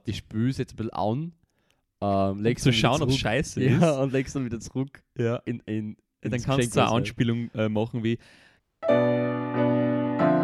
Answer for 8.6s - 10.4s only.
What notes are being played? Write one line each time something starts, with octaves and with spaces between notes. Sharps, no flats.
E5
B2 B3 D4 D5
B2 B3 D4
D3 F3 C4 E5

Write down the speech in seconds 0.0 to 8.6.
ich spüle es jetzt ein bisschen an, ähm, Um leg's zu dann schauen, ob es scheiße ja, ist. und legst dann wieder zurück Ja. in, in, dann ins kannst du eine. Anspielung äh, machen wie,